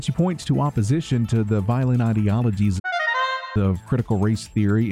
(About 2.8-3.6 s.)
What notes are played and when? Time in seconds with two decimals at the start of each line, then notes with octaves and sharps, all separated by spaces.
2.85 F#5
2.92 F5
2.99 D#5
3.07 A#5
3.14 C5